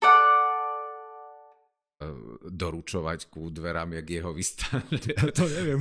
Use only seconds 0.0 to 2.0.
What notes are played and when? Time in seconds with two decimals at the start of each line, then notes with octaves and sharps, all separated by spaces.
0.02 A4 D5 F#5